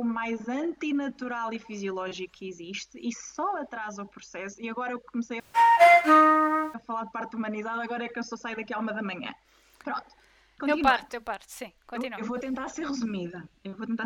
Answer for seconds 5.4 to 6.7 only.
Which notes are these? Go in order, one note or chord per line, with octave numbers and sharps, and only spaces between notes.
A#5
F5
D#4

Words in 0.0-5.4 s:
o mais antinatural e fisiológico que existe e só atrasa o processo. E agora eu comecei